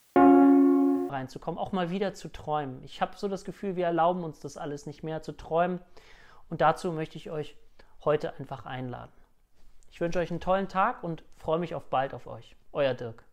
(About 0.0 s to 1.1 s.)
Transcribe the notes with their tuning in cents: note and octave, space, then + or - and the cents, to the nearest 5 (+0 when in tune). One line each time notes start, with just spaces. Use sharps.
C#4 +0 F4 +35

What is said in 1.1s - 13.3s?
reinzukommen, auch mal wieder zu träumen. Ich habe so das Gefühl, wir erlauben uns das alles nicht mehr zu träumen. Und dazu möchte ich euch heute einfach einladen. Ich wünsche euch einen tollen Tag und freue mich auf bald auf euch. Euer Dirk.